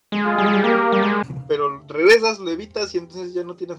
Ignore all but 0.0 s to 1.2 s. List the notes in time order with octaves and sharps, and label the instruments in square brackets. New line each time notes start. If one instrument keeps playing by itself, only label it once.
[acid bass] G#3
[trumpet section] F4 G#4
[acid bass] G3
G#3
G3
[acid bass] A#3 [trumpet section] G4 A#4
[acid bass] G3
G#3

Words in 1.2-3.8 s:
Pero regresas, lo evitas y entonces ya no tienes